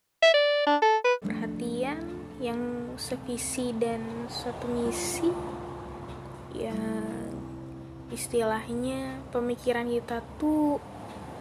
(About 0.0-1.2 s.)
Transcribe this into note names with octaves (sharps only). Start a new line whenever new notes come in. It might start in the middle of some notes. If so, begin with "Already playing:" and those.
E5
D5
D4
A4
B4